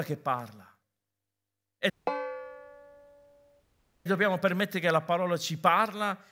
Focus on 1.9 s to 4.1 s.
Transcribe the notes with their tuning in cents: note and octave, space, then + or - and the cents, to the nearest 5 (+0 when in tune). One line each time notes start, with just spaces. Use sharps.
D4 -40 C5 -35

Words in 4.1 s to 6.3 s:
dobbiamo permettere che la parola ci parla